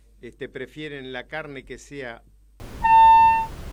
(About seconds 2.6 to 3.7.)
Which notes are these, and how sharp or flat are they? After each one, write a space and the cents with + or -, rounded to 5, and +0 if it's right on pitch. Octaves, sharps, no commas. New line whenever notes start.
A5 +40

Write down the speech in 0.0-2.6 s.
este, prefieren la carne que sea